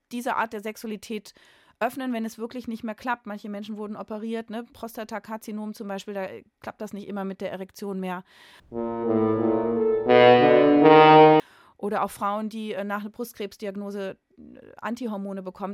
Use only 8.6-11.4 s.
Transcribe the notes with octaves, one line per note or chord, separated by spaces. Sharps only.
A#2
A2
A#2
A4
B2
D3
D#3